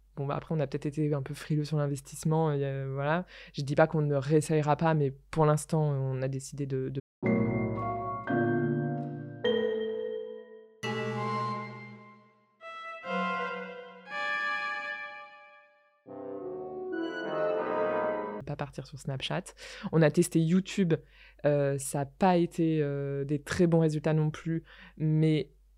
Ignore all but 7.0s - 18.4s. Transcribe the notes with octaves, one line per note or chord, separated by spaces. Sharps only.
B1 A2 A#4 C#5 C7
F5 C#6
A#2 D3 B3 F5 G6
A3 B4 A#6 G7
B2 G#3 A3 G4 A4 G#5 B6
C6
E5
F#3 B4 C5 F5
D5 G#5
G2 C3
D#2 F#4
F2 E4 F#6
D#3 G3 A4 D#5 E6
B1 A#3 D#4 B5
G#3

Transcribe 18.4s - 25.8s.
pas partir sur Snapchat. On a testé YouTube. Euh, ça n'a pas été euh, des très bons résultats non plus. Mais